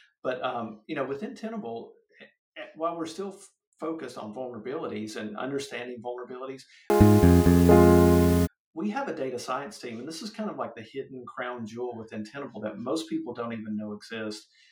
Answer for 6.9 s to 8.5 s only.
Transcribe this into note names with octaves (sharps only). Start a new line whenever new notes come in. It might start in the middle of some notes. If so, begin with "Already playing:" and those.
Already playing: G#3 F4 G#4
G#2
F2
F2
G#3 F4 G#4